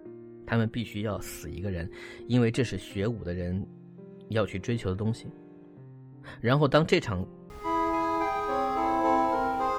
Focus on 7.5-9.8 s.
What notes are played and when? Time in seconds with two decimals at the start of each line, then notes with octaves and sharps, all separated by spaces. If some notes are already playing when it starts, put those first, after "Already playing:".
Already playing: G#4
7.64 E4 B5
7.93 G#4 G#5
8.20 G#4 G5
8.48 C4 C#5
8.76 E4 A4
9.03 C4 A4
9.31 C4 A#4
9.59 G#4 C5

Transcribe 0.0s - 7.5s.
他们必须要死一个人，因为这是学武的人要去追求的东西。然后当这场